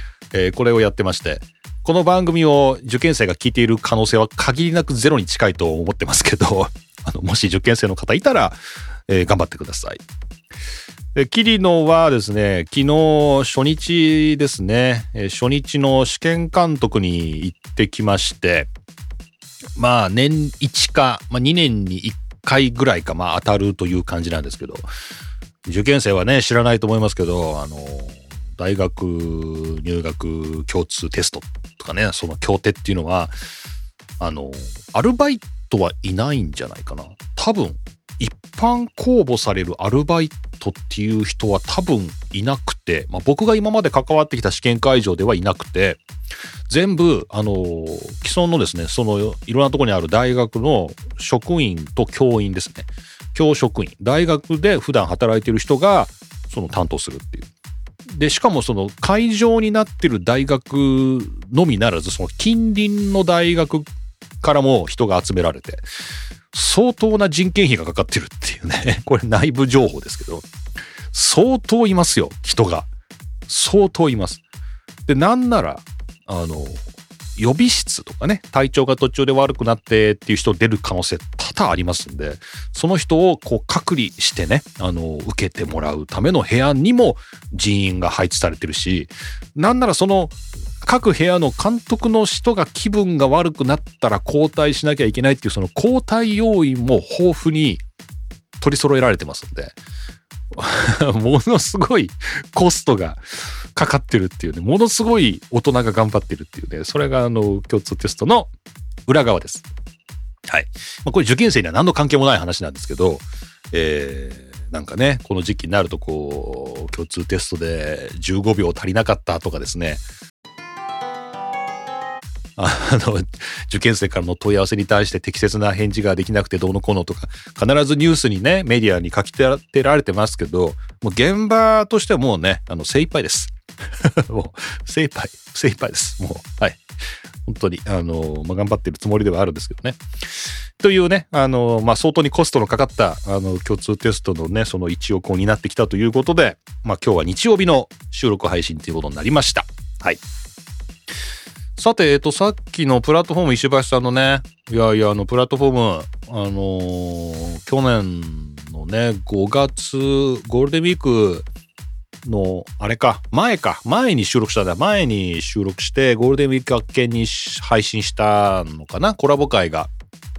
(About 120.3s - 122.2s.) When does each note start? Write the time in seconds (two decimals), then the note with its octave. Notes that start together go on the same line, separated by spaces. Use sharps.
120.45 B5
120.58 F4
120.77 G4
120.89 E5
121.01 B3
121.14 B5
121.33 G3
121.53 C#5
121.67 G#4
121.87 C4
122.01 D#5